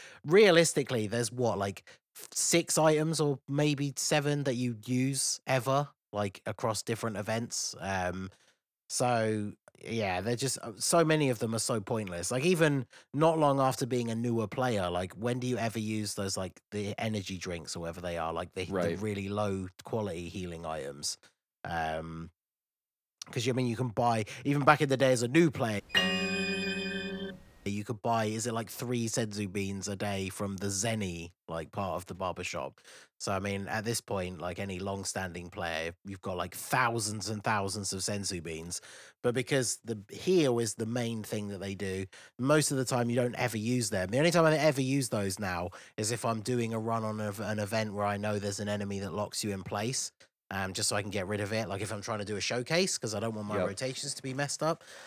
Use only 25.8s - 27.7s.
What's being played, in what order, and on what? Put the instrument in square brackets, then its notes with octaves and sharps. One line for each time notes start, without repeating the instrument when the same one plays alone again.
[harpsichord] F#2 G#5 [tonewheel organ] G3 G6 A6 [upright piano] A#6 F7 [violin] D#7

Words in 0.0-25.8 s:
realistically there's what like six items or maybe seven that you use ever like across different events. Um so yeah, they're just uh, so many of them are so pointless. Like even not long after being a newer player, like when do you ever use those like the energy drinks or whatever they are, like the, the really low quality healing items? Um, because I mean, you can buy even back in the day as a new player,